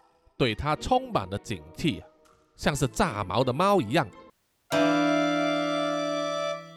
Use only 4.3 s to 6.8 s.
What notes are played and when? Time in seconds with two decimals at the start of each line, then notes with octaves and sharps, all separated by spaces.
4.72 E3 D4 D5 E5 F5 D6 G6